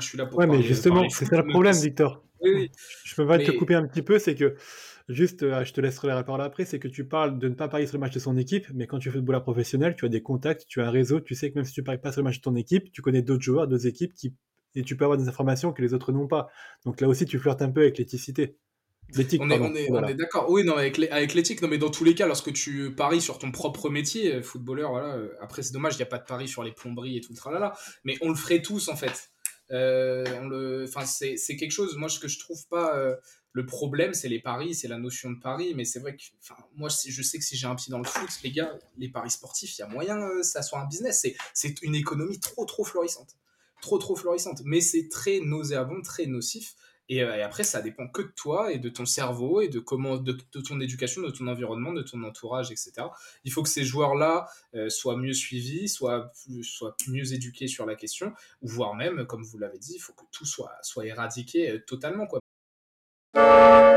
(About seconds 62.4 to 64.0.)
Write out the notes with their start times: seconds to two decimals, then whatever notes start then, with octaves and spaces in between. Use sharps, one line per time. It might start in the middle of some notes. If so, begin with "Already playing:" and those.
63.36 A#3 D4 A4 C#5